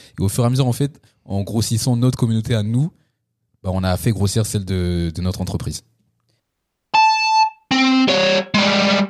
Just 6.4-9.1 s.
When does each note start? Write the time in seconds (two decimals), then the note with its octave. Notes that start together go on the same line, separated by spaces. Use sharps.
6.95 A5
7.71 C4
8.08 G3 C#5
8.54 G3 G#3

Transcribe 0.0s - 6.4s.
Et au fur et à mesure, en fait, en grossissant notre communauté à nous, bah, on a fait grossir celle de, de notre entreprise.